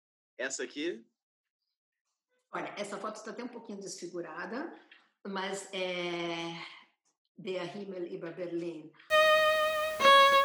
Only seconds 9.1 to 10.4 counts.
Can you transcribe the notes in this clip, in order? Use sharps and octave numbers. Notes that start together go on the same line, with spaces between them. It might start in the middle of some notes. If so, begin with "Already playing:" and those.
Already playing: D#5
C#5